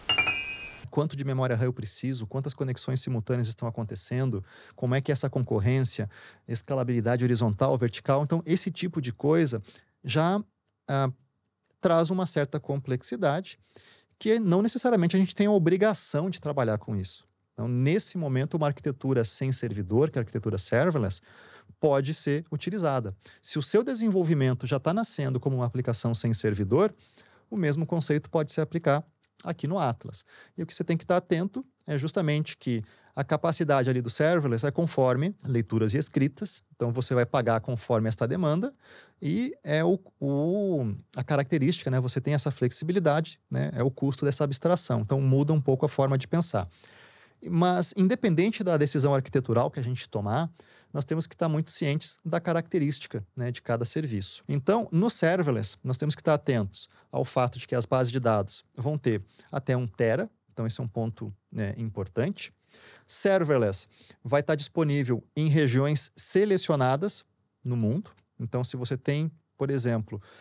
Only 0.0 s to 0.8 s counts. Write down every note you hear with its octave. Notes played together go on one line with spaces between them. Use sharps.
F7
D7
D#7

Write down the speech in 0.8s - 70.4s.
Quanto de memória RAM eu preciso, quantas conexões simultâneas estão acontecendo, como é que é essa concorrência, escalabilidade horizontal, vertical. Então, esse tipo de coisa já ah, traz uma certa complexidade que não necessariamente a gente tem a obrigação de trabalhar com isso. Então, nesse momento, uma arquitetura sem servidor, que é a arquitetura serverless, pode ser utilizada. Se o seu desenvolvimento já está nascendo como uma aplicação sem servidor, o mesmo conceito pode se aplicar aqui no Atlas. E o que você tem que estar atento é justamente que a capacidade ali do serverless é conforme leituras e escritas, então você vai pagar conforme esta demanda e é o, o, a característica, né? Você tem essa flexibilidade, né? É o custo dessa abstração. Então muda um pouco a forma de pensar. Mas, independente da decisão arquitetural que a gente tomar, nós temos que estar muito cientes da característica né, de cada serviço. Então, no serverless, nós temos que estar atentos ao fato de que as bases de dados vão ter até um tera, então esse é um ponto né, importante. Serverless vai estar disponível em regiões selecionadas no mundo. Então, se você tem, por exemplo,